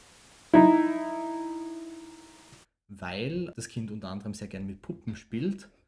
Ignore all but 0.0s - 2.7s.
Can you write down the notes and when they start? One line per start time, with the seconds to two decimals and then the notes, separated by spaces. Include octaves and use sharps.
0.54 D#4 E4